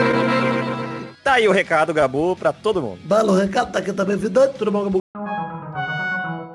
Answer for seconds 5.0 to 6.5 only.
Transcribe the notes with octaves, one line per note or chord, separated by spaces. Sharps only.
G#3
F#3 G#5
E3
E3
D#3
C#3 F#5
D#3
F#3
F#3
E3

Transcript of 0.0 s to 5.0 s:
Tá aí o recado, Gabu, pra todo mundo. Belo recado, tá aqui também, Vidante. Tudo bom, Gabu?